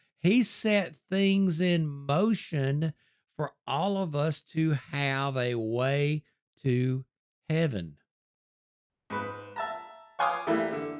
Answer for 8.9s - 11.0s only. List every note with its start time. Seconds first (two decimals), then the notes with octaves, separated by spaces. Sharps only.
9.10 G#2 B4
9.56 E5 A5 A#5
10.19 C#5 F5 G#5 C6 D6 D#6
10.47 E3 G3 A3 A#3 E4
10.72 D3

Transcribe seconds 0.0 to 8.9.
He set things in motion for all of us to have a way to heaven.